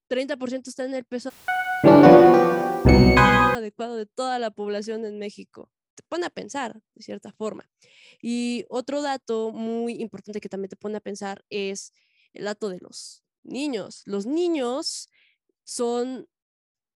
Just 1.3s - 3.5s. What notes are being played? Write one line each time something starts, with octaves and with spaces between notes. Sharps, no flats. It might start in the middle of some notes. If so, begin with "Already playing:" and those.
F#5
D3 E3 G3 C#4 D4
F3 B3 F#4
G4
C2 B2 F#3 C#7
B4 C5 G#5 C6 D#6